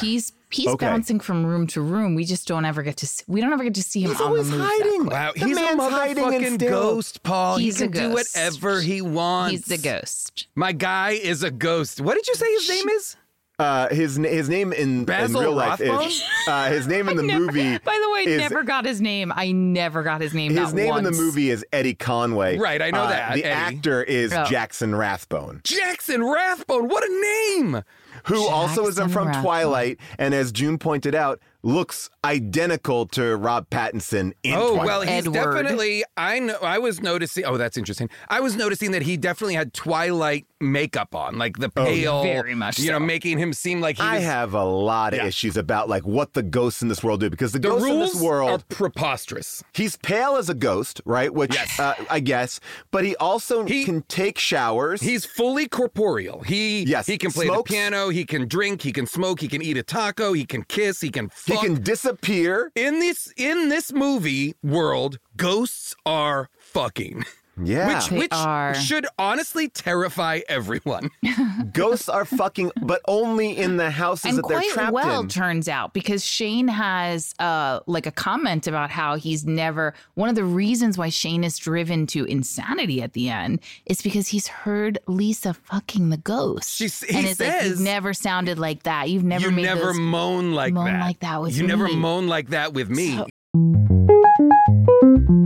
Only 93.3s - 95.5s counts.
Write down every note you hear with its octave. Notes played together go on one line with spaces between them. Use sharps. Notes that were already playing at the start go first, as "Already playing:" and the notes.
E3
G#2
F#2
G#4
G#5
D4
G#5
G#2
B4
C4
C2
F3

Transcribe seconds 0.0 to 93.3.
he's he's Okay. bouncing from room to room. We just don't ever get to see, we don't ever get to see him He's on always the move. hiding. quick. Wow, The he's a man's hiding motherfucking ghost, Paul. He's he a can do whatever he wants. He's the ghost. My guy is a ghost. What did you say his name is? Uh, his his name in, in real life Rothbone? is uh, his name in the movie. By the way, is- never got his name. I never got his name. His not name in the movie is Eddie Conway. Right, I know Uh, that, The Eddie. actor is Oh. Jackson Rathbone, Jackson Rathbone. What a name! Who also is Jackson from. Twilight, and as June pointed out, looks identical to Rob Pattinson in Oh Twilight. well, he's Edward. definitely. I know. I was noticing. Oh, that's interesting. I was noticing that he definitely had Twilight makeup on, like the pale, Very much You know, making him seem like he I was. have a lot of Yeah. issues about like what the ghosts in this world do because the, the ghosts in this world are preposterous. He's pale as a ghost, right? Which Yes. uh, I guess, but he also He- can take showers. He's fully corporeal. He Yes, he can play smokes. the piano. He can drink. He can smoke. He can eat a taco. He can kiss. He can he can disappear. in this in this movie world, ghosts are fucking. Yeah, Which They which are. should honestly terrify everyone. ghosts are fucking, but only in the houses and that they're trapped well in. turns out because Shane has uh like a comment about how he's never one of the reasons why Shane is driven to insanity at the end is because he's heard Lisa fucking the ghost. She's- he and it's like says- you've never sounded like that. You've never you made never those moan like moan that. like that with you never me. moan like that with me. So